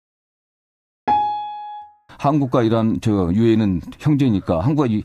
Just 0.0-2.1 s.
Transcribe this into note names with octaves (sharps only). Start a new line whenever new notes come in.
G#5